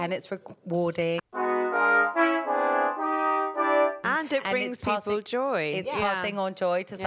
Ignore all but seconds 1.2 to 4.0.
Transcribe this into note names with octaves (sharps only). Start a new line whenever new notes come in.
G#3 B3 D#4 F#4
G#3 D4 G#4 A#4 F5
C#4 E4
B3 C4 D4 E4 G#4 C5
D#4 G4
D4 E4 G4 D5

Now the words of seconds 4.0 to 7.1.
And it brings it's people joy. It's Yeah. passing on joy to Yeah.